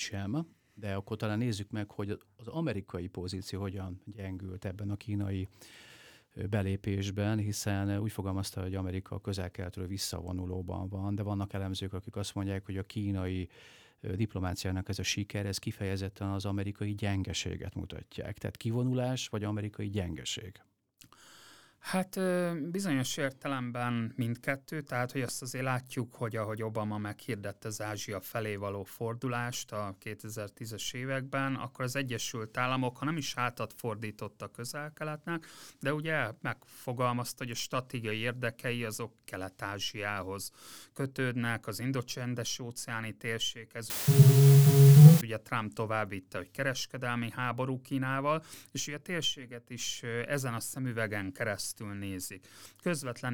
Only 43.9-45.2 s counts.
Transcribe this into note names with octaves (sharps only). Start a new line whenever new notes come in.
C#3
C3
C#3
C#3
D3
E3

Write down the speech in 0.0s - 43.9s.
sem, de akkor talán nézzük meg, hogy az amerikai pozíció hogyan gyengült ebben a kínai belépésben, hiszen úgy fogalmazta, hogy Amerika közel-keletről visszavonulóban van, de vannak elemzők, akik azt mondják, hogy a kínai diplomáciának ez a siker, ez kifejezetten az amerikai gyengeséget mutatják. Tehát kivonulás vagy amerikai gyengeség? Hát bizonyos értelemben mindkettő, tehát hogy azt azért látjuk, hogy ahogy Obama meghirdette az Ázsia felé való fordulást a 2010-es években, akkor az Egyesült Államok, ha nem is hátat fordított a közel-keletnek, de ugye megfogalmazta, hogy a stratégiai érdekei azok Kelet-Ázsiához kötődnek, az indocsendes óceáni térséghez,